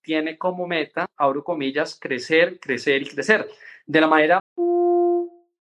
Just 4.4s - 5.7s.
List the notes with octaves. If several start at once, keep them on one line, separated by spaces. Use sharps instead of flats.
F4